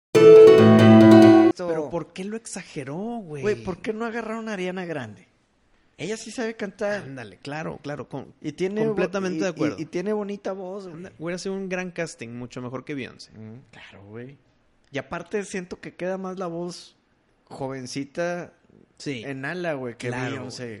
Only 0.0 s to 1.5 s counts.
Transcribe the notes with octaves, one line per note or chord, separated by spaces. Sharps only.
E3 A4
E3
F#4
A2
A2 E4
A2
F#4
A2